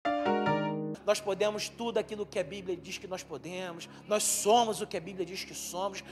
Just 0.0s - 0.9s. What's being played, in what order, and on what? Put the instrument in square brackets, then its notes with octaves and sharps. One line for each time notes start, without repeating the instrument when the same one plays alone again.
[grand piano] D4 [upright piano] D5 F5
[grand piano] G#3 [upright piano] F#4 A#4
[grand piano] D#3 [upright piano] A#4 D5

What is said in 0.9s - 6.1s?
Nós podemos tudo aquilo que a Bíblia diz que nós podemos. Nós somos o que a Bíblia diz que somos.